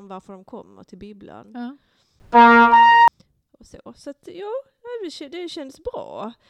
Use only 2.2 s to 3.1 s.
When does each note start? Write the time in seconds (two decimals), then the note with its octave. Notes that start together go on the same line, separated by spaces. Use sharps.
2.33 A#3
2.70 A#5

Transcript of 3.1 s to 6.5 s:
Och så så att ja, det kän- det känns bra.